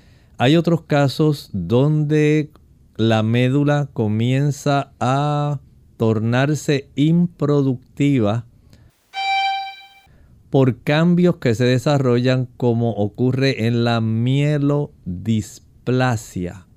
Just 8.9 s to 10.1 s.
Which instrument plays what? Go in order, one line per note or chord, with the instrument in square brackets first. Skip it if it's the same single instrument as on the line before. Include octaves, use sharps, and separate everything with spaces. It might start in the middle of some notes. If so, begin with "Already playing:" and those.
[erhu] G5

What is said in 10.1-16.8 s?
por cambios que se desarrollan como ocurre en la mielodisplasia.